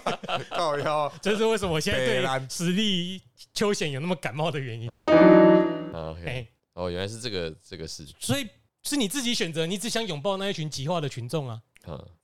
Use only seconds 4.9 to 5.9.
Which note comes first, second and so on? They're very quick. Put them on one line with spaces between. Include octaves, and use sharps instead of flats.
D#4 E3 D4 F#3